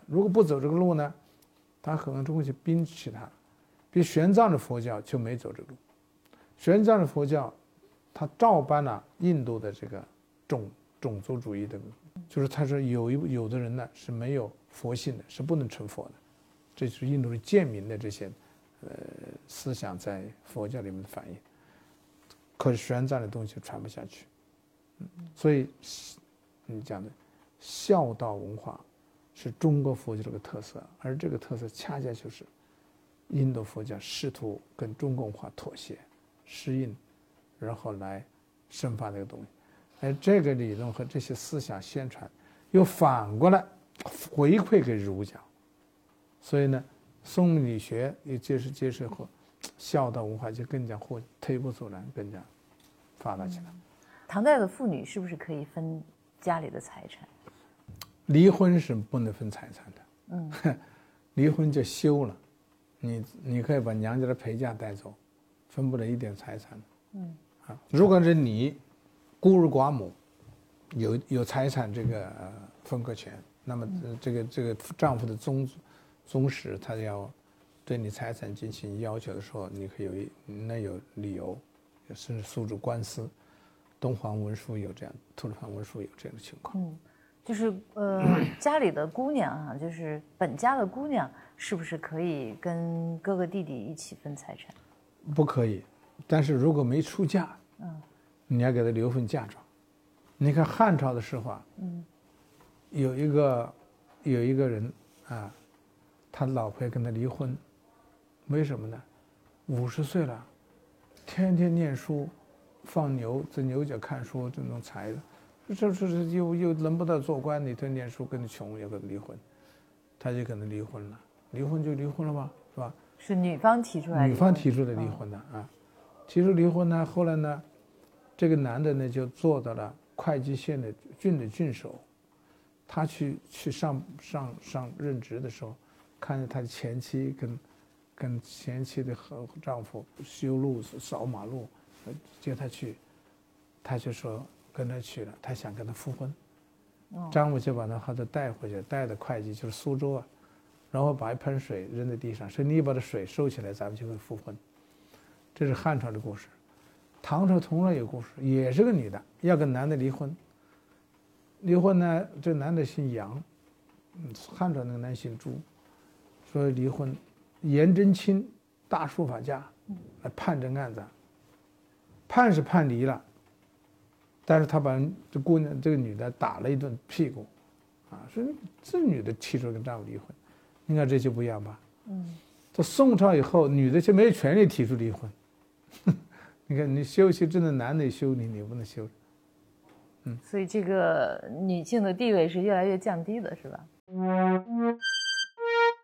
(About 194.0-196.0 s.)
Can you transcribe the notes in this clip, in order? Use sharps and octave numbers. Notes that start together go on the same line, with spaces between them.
F#3
A#3
G6
A#4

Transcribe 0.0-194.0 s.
如果不走这个路呢，他可能中国就摒弃它。比玄奘的佛教就没走这路，玄奘的佛教，他照搬了印度的这个种种族主义的。就是他说有一有的人呢是没有佛性的，是不能成佛的，这是印度的贱民的这些，呃思想在佛教里面的反应。可是玄奘的东西传不下去，嗯，所以你讲的孝道文化是中国佛教这个特色，而这个特色恰恰就是印度佛教试图跟中国文化妥协、适应，然后来生发这个东西。而这个理论和这些思想宣传，又反过来回馈给儒家，所以呢，宋理学也接受接受后，孝道文化就更加或推波助澜，更加发达起来。唐代的妇女是不是可以分家里的财产？离婚是不能分财产的。嗯，离婚就休了，你你可以把娘家的陪嫁带走，分不了一点财产。嗯，啊，如果是你孤儿寡母，有有财产这个分割权，那么这个这个丈夫的宗宗室他要对你财产进行要求的时候，你可以有一那有理由，甚至诉诸官司。东皇文书有这样，吐鲁番文书有这样的情况。嗯，就是呃，家里的姑娘啊，就是本家的姑娘，是不是可以跟哥哥弟弟一起分财产？不可以，但是如果没出嫁，嗯，你要给他留份嫁妆。你看汉朝的时候啊，嗯，有一个有一个人啊，他老婆要跟他离婚，为什么呢？五十岁了，天天念书。放牛在牛角看书，这种财的，这这是又又轮不到做官，你天念书跟你穷，又跟你离婚，他就可能离婚了，离婚就离婚了吧，是吧？是女方提出来，女方提出的离婚的啊，提出离婚呢，后来呢，这个男的呢就做到了会稽县的郡的郡守，他去去上上上任职的时候，看见他的前妻跟跟前妻的和丈夫修路扫马路。接他去，他就说跟他去了，他想跟他复婚。张武就把那孩子带回去，带的会计就是苏州啊，然后把一盆水扔在地上，说你把这水收起来，咱们就会复婚。这是汉朝的故事，唐朝同样有故事，也是个女的要跟男的离婚。离婚呢，这男的姓杨，汉朝那个男姓朱，说离婚，颜真卿大书法家来判这案子。判是判离了，但是他把这姑娘这个女的打了一顿屁股，啊，说这女的提出跟丈夫离婚，你看这就不一样吧？嗯，到宋朝以后，女的就没有权利提出离婚，你看你休息，真的男的休你，你不能休。嗯，所以这个女性的地位是越来越降低的，是吧？